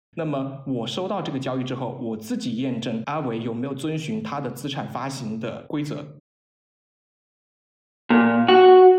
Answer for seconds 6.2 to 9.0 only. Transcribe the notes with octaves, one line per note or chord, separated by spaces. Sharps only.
A#2
F#4